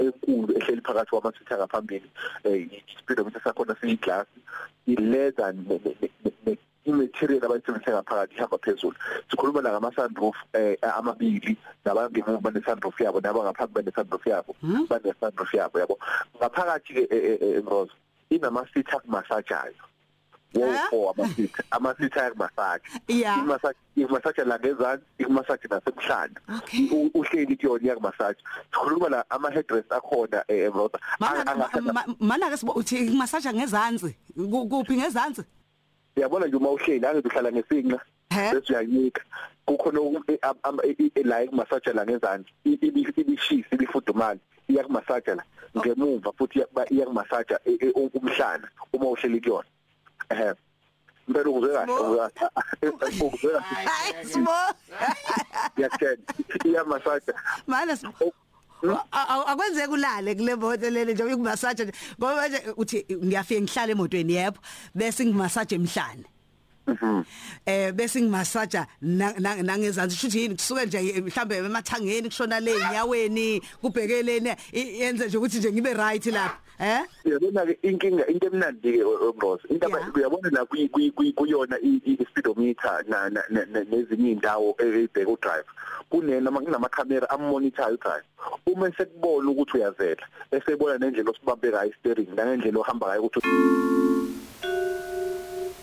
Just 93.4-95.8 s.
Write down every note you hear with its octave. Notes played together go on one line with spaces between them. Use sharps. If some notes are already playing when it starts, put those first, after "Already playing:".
A3 C4 C#4 F4 A4
F#4 G4 D#5 F5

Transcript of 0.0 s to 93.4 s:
enkulu ehleli phakathi kwamasitha ngaphambili ispeedometer sakhona siyiglass ileather imaterial abayisebenzisa ngaphakathi ihamba phezulu. Sikhuluma la ngama sunroof eh amabili nabangemuva bane sunroof yabo nabangaphambi bane sunroof yabo bane sunroof yabo yabo. Ngaphakathi ke Rose inama-seat akumasajayo wo ama-seat ama-seat ayakumasaja imasaja imasaja la ngezansi ikumasaja nasemhlanje uhleli kuyona iyakumasaja sikhuluma la ama-headrest akhona eMrosa mana ke uthi ikumasaja ngezansi kuphi ngezansi uyabona nje uma uhleli angithi uhlala ngesinqa bese uyayinika kukhona la ekumasaja la ngezansi ibishisa ibifudumala iyakumasaja la. Ngemuva futhi iyakumasaja umhlana uma uhleli kuyona. Ehe. Impela ukuzwe kahle ukuzwe kahle. Simo yakhe iyamasaja mana akwenzeka ulale kule moto lele nje ukumasaja ngoba manje uthi ngiyafika ngihlala emotweni yepho bese ngimasaje emhlane eh bese ngimasaja nangezansi. Shuthi yini? Kusuke nje mhlambe emathangeni kushona le enyaweni kubhekelene yenze nje ukuthi nje ngibe right lapha eh? Yabona ke inkinga into emnandi ke Rose into uyabona la kuyona i-speedometer na nezinye indawo ebheka udrive kunena kunama camera ammonitor udrive uma sekubona ukuthi uyazela esebona nendlela osibambe ngayo steering nangendlela ohamba ngayo ukuthi